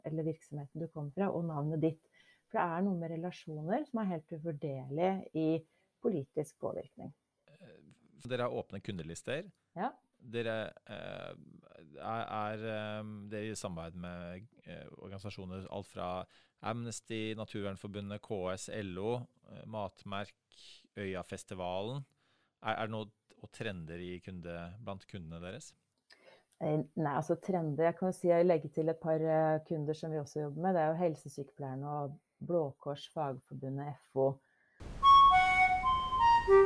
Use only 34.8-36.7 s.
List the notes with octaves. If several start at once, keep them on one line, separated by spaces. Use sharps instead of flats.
C#6
F#5
C6
A#5
G4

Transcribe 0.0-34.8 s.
eller virksomheten du kommer fra, og navnet ditt. For det er noe med relasjoner som er helt uvurderlig i politisk påvirkning. Dere har åpne kundelister. Ja. Dere eh, er, er eh, dere i samarbeid med eh, organisasjoner alt fra Amnesty, Naturvernforbundet, KS, LO, Matmerk, Øyafestivalen. Er, er det noe trender i kunde, blant kundene deres? Nei, altså trender Jeg kan jo si jeg legger til et par kunder som vi også jobber med. Det er jo helsesykepleierne og Blå Kors, Fagforbundet, FO,